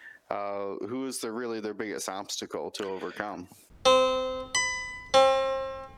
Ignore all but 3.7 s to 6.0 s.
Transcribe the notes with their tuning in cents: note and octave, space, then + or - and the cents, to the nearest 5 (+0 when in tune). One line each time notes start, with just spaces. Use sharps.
C4 -20
B5 +20
C4 +35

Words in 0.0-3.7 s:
uh, who is the really their biggest obstacle to overcome